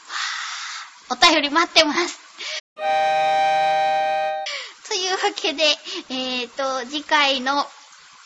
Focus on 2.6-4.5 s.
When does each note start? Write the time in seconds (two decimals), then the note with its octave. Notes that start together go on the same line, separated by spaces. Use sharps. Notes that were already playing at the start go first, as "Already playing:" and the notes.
2.80 D#5 G5